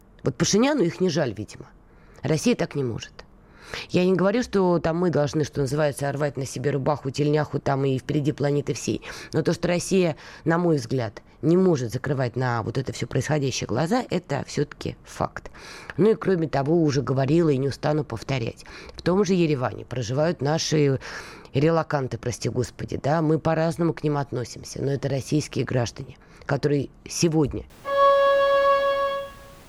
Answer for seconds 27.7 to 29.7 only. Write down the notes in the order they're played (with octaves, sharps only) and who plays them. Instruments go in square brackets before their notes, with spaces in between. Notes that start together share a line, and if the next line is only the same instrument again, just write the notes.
[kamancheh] C#5 C#6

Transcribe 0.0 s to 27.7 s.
Вот Пашиняну их не жаль, видимо. Россия так не может. Я не говорю, что там мы должны, что называется, рвать на себе рубаху, тельняху там и впереди планеты всей. Но то, что Россия, на мой взгляд, не может закрывать на вот это все происходящее глаза, это все-таки факт. Ну и кроме того, уже говорила и не устану повторять. В том же Ереване проживают наши релаканты, прости господи, да, мы по-разному к ним относимся, но это российские граждане, которые сегодня,